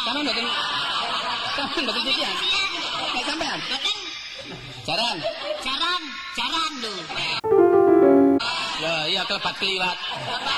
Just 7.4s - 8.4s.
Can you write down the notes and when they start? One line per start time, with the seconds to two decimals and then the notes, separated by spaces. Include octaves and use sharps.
7.44 A4
7.51 G4
7.58 F4
7.73 G4
7.87 E4
8.02 C#4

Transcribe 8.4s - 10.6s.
Lah iya kelebat kliwat.